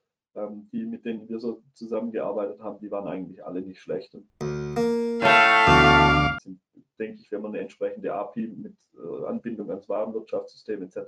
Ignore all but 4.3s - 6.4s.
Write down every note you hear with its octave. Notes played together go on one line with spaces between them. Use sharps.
D2
A#3
A2 A3 F5
D2 B2 E3 D6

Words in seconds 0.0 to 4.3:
ähm, die, mit denen wir so zusammengearbeitet haben, die waren eigentlich alle nicht schlecht und